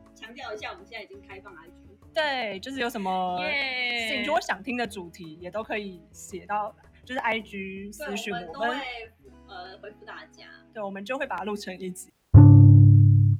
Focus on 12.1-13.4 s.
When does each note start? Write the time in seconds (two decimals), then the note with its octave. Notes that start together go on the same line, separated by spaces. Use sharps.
12.34 G#2 C#3 D4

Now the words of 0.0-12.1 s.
强调一下，我们现在已经开放 IG。对，就是有什么耶你如果想听的主题，也都可以写到，就是 IG 对，私讯我们都我们，会 呃回复大家。对，我们就会把它录成一集。